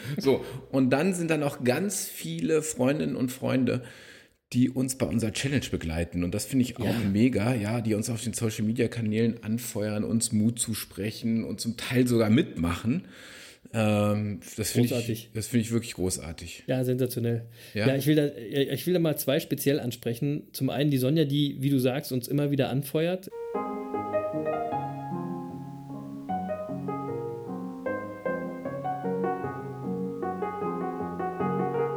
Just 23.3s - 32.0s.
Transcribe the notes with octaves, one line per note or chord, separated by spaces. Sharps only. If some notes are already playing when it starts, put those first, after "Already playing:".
Already playing: A#4
G#3 C4 G#4
G#2 G#4
D#5
D#3 A#3
D#5
F5
C#3 G#5
F3 C4
C#3
G#3 C#4
F#2 F#5
D#5
C#3 F#3 C#4
G#4
A#2 A#4
F#3 C4
G#2 C5
F3 G#3 C4 C5
C#3 C#5
F#5
F#3 C#4 A#4
F#4
C3 G#4
F#3 A#3 C#4
F#2 F#4
G#4
F3 C4 G#4
F#4
F2 G#4
F#4
C#3 F#3 A#3 G#4
F#4
A#4
G#4